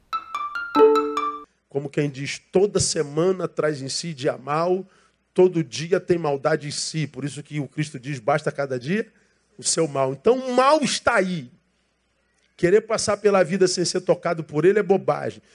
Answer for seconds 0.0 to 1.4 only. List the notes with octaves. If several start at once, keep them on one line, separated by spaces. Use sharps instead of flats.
E6
D6
F6
D4 A4 E6
E6
D6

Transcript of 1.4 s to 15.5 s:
como quem diz, toda semana traz em si dia mal, todo dia tem maldade em si. Por isso que o Cristo diz, basta cada dia o seu mal. Então o mal está aí. Querer passar pela vida sem ser tocado por ele é bobagem.